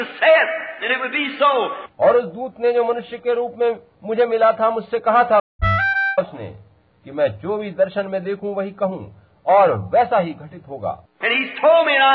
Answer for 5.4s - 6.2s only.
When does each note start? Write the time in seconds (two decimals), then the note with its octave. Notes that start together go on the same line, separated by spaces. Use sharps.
5.62 G2 E5
5.79 G5
5.94 G5